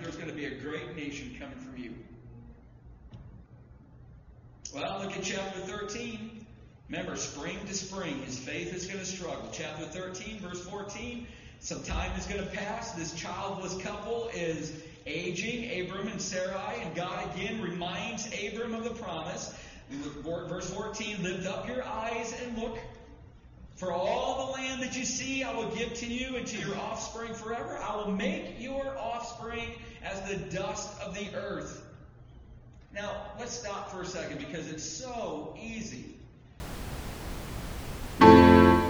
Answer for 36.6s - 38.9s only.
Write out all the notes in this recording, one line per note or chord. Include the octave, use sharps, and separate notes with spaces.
F2 A2 A3